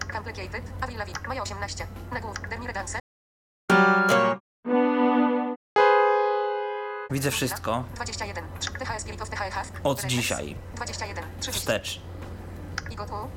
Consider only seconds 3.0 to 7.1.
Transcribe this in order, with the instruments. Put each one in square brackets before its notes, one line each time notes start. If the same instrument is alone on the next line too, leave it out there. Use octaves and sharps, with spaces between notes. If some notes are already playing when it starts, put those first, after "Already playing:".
[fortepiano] F#3 G3 [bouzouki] G4 [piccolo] F6
[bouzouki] A#2 A#3 C#5
[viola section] B3 D4
[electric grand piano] G#4 B4 C5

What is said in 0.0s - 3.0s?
Complicated. Avril Lavigne. Maja 18. Nagłówek. Demire Dance.